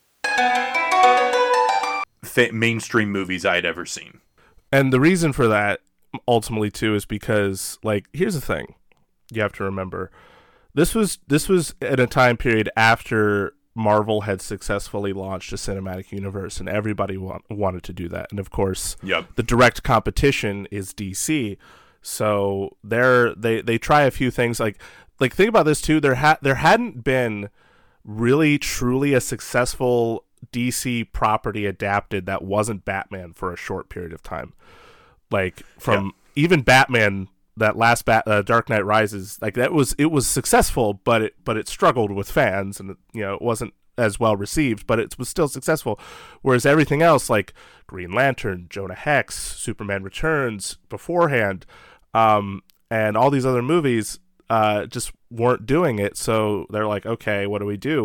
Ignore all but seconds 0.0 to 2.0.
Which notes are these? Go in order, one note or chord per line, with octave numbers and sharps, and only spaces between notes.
G#5
B3
C4
E4
F#4
B3
C#5
B4
A5
G5
D6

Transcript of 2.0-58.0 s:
th- mainstream movies I had ever seen. And the reason for that ultimately too is because like here's the thing you have to remember. This was this was at a time period after Marvel had successfully launched a cinematic universe and everybody wa- wanted to do that. And of course Yep. the direct competition is DC so they're they they try a few things. Like like think about this too. There ha- there hadn't been really truly a successful DC property adapted that wasn't Batman for a short period of time. Like from even Batman that last Bat uh, Dark Knight Rises like that was it was successful but it but it struggled with fans and you know it wasn't as well received but it was still successful. Whereas everything else like Green Lantern, Jonah Hex, Superman Returns beforehand um and all these other movies uh just weren't doing it. So they're like okay what do we do?